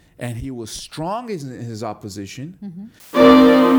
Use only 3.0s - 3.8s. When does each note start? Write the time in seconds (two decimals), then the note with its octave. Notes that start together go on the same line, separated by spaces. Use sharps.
3.15 F3 C4 D#4 A#4 D5